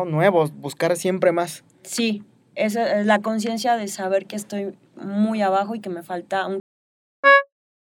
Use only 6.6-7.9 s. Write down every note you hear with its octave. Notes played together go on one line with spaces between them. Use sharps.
C#5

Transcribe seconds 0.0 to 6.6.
Nuevos, buscar siempre más. sí. Esa es la conciencia de saber que estoy muy abajo y que me falta un